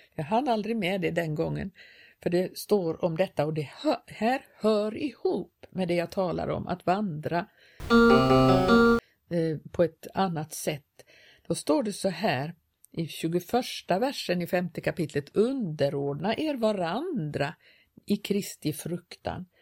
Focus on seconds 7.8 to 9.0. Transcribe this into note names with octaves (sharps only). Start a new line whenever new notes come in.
A#3
C3
C3
F#3
A#3